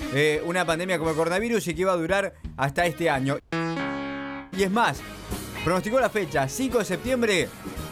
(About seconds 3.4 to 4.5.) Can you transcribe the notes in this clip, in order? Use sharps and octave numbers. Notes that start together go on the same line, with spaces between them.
E3
C#2 C#4